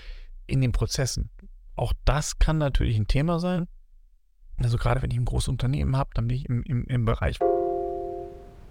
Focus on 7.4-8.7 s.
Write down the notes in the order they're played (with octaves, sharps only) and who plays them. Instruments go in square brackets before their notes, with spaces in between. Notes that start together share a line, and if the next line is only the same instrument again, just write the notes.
[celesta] F4 G4 G#4 C5 F5